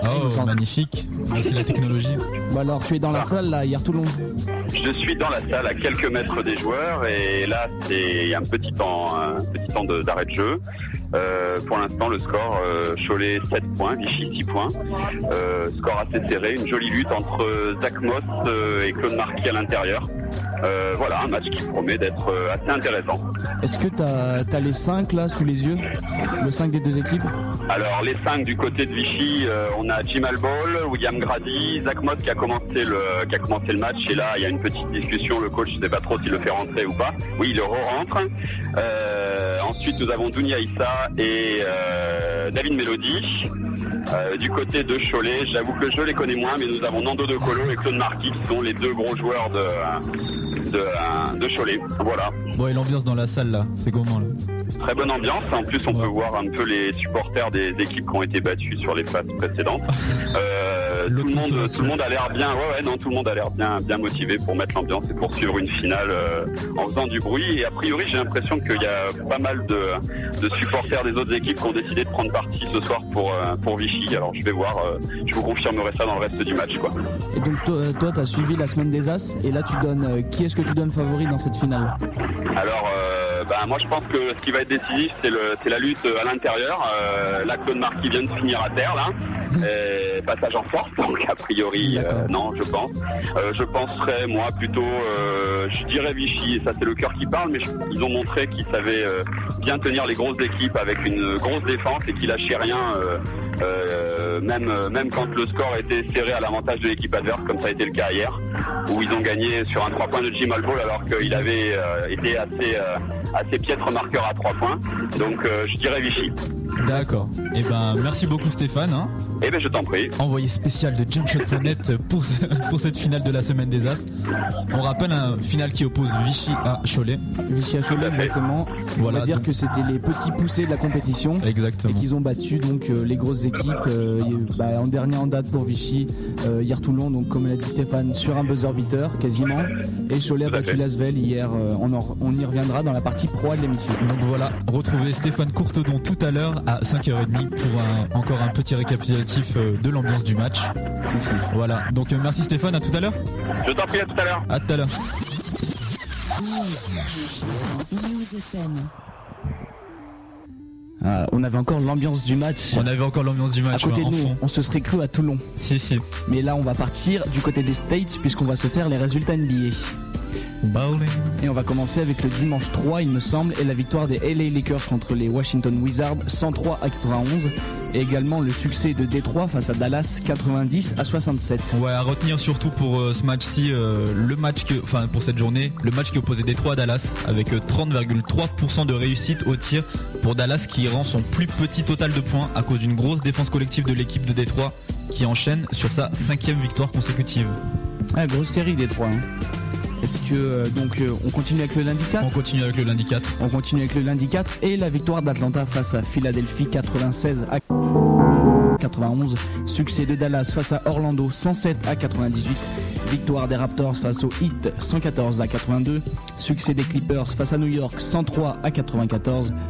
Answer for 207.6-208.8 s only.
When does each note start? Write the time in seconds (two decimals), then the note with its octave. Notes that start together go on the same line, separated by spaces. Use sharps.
207.70 D#2 B3
207.94 D#3 A3
208.19 C#2
208.44 B2 G#3